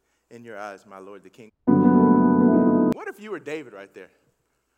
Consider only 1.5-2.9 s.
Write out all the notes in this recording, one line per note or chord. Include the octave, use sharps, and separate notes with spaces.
G2 D3 F#3 B3
B3
A3
A#3
A3
A#3
B3
E4
D#4
F4